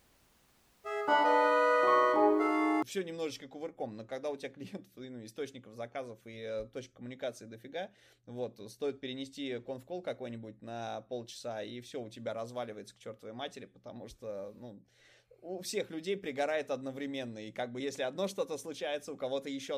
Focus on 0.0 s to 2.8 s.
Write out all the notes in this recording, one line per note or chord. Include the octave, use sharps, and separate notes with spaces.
G#4 E5
D4 E5 F#5 B5
B4 D#5
F#4 C#6
D#4 G#4
A4 F5